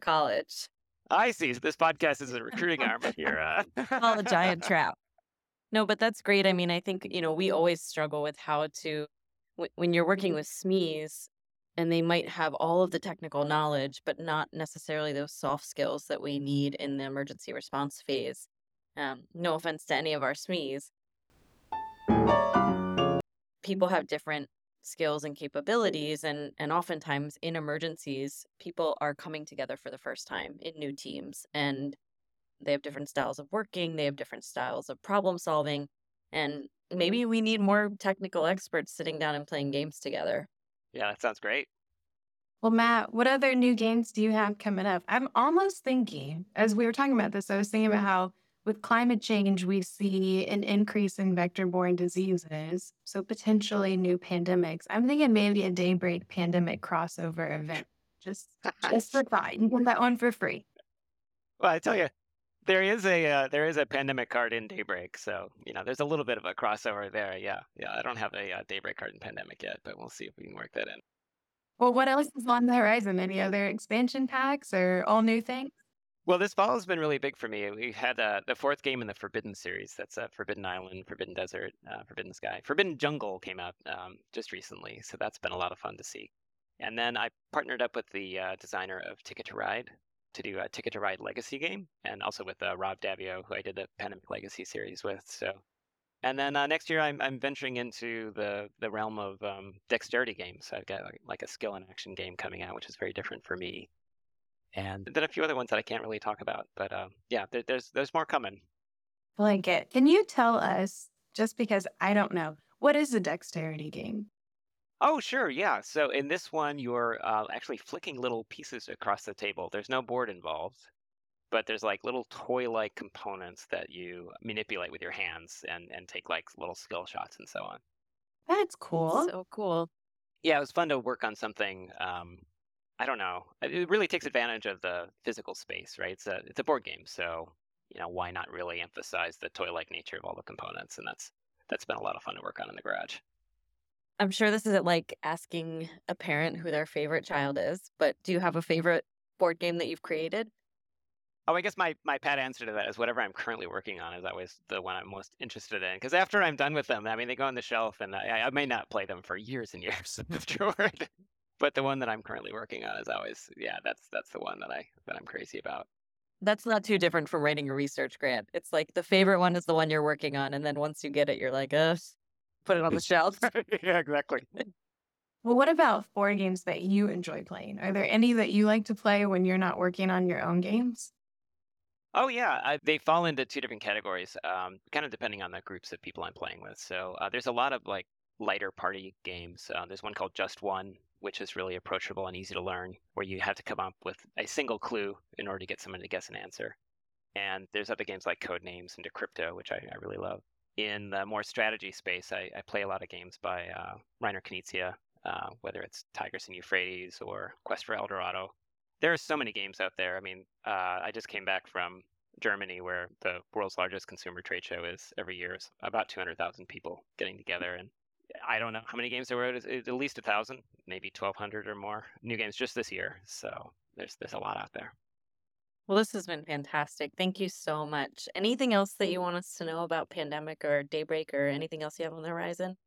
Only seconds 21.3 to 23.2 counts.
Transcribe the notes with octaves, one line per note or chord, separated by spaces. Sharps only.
A5
D#1 D#2 A2 D#4 G#5
C#5 D5 E5 A#5 C#6
C2 F5 B5 D6 F#6
F#2
F2 C#3 F4 C#5 D6 F7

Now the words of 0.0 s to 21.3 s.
college. I see. So this podcast is a recruiting arm here. Uh... All a giant trap. No, but that's great. I mean, I think, you know, we always struggle with how to, when you're working with SMEs and they might have all of the technical knowledge, but not necessarily those soft skills that we need in the emergency response phase. Um, no offense to any of our SMEs,